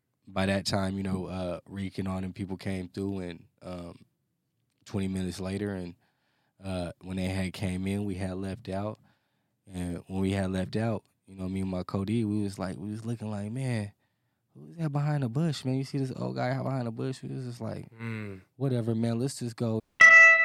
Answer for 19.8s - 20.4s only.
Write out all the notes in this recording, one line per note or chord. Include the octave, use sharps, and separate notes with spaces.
E5